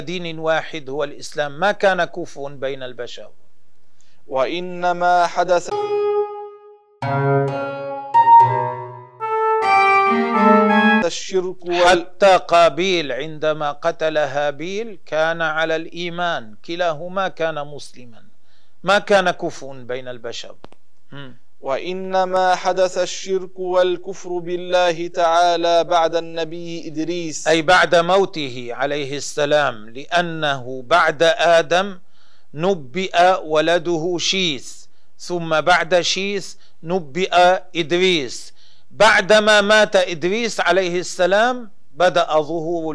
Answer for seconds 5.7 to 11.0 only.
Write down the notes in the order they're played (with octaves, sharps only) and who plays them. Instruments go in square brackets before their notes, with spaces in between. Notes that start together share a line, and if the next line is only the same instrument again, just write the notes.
[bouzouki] G#4
C#3
C#4
A#5
B2
[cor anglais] A4
[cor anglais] G4 [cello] G5
[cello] A#3
[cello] G#3 [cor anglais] A4
[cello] A3 [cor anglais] G#5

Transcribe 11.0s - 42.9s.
الشرك وال... حتى قابيل عندما قتل هابيل كان على الإيمان كلاهما كان مسلما. ما كان كفو بين البشر. وإنما حدث الشرك والكفر بالله تعالى بعد النبي إدريس. أي بعد موته عليه السلام لأنه بعد آدم نبئ ولده شيث ثم بعد شيث نبئ إدريس. بعدما مات إدريس عليه السلام بدأ ظهور